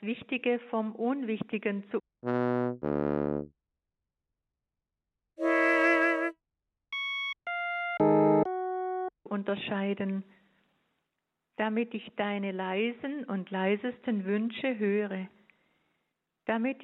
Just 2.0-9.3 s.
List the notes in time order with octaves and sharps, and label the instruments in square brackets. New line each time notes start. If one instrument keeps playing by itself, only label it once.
[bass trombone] B2
D2
[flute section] E4 A#4 C#5 D#5
[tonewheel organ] C#6
F5
D#3 G#3 D#4 G#4 A4
F#4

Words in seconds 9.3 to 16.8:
unterscheiden, damit ich deine leisen und leisesten Wünsche höre, damit